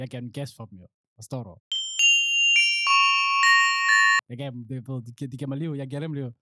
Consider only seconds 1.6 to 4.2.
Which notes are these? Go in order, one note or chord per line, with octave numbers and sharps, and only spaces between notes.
G7
F7
D7
C#6
A#6
A6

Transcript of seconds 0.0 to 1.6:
Jeg gav dem gas for dem, jo. Forstår du?